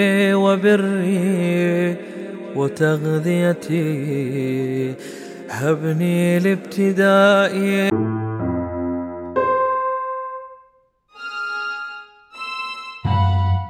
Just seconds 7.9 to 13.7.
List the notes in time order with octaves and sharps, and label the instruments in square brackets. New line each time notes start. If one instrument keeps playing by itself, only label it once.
[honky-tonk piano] A2
F2
C5
[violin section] G#4 D#6 F6
C6 E6
[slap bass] F#2 F3 G#3 [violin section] F5 F#5 B5